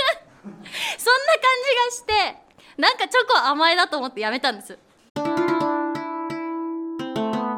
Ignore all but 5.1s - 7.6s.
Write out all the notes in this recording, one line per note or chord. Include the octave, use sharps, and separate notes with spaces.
D4
E4
F4
E4
D4
E4
E4
C4
A3
B3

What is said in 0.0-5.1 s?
そんな感じがしてなんかチョコ甘えだと思ってやめたんです。